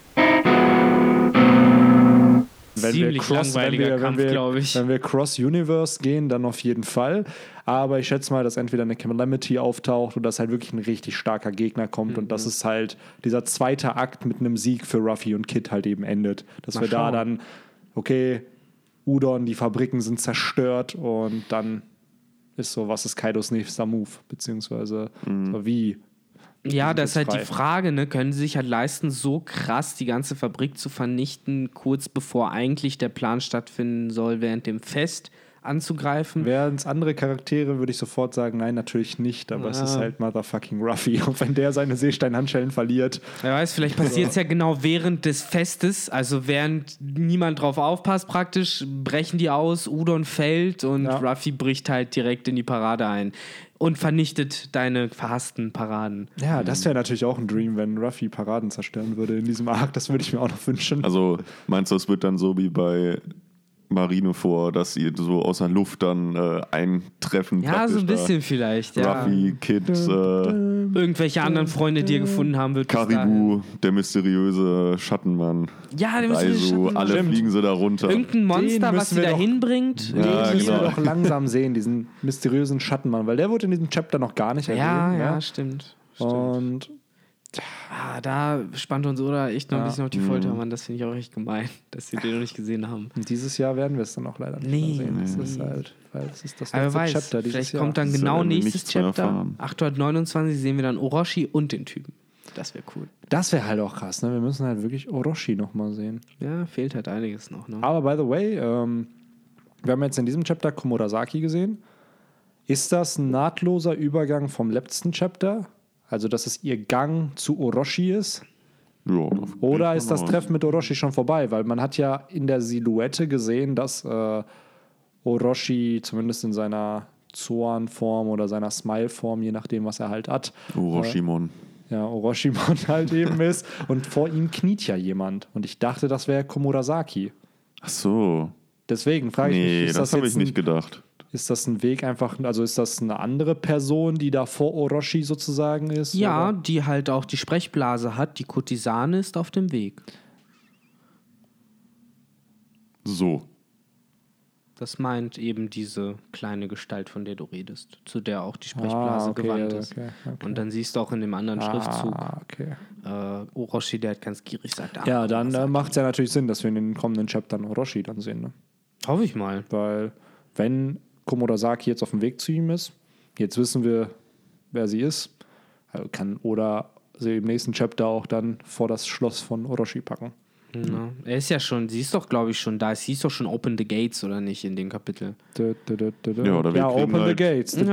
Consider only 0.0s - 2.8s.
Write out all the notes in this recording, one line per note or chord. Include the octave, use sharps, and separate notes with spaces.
C4 D#4 E4
F3 G#3 B3 E4 F#4
B2 F#3 A3 B3 C4